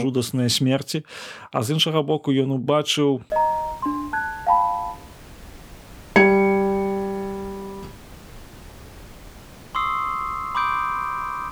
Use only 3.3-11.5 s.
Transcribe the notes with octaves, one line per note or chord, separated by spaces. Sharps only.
D#5 A#5
D4 C6
A5 F#6 G#6
F5 G5 A5 B5
G3 G#6 C#7
C6 C#6 D#6 E6 C7
B5 C6 D6 D#6 G6 D7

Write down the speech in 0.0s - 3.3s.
жудасныя смерці а з іншага боку ён убачыў